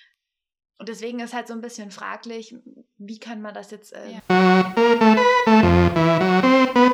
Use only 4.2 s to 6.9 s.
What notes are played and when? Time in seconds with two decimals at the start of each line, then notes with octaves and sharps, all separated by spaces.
4.30 F#3
4.77 A#3
5.01 A3
5.17 B4
5.47 A3
5.63 F2
5.96 E3
6.21 F#3
6.43 C4
6.76 B3